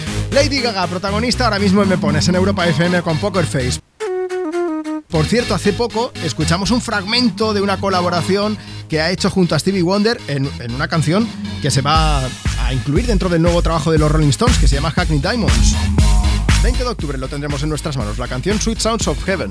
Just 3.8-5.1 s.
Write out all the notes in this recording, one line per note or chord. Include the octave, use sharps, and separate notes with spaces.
A4
F#4
F#4
D#4
F4
D#4
D#4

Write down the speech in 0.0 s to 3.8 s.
Lady Gaga, protagonista ahora mismo en Me Pones en Europa FM con Poker Face.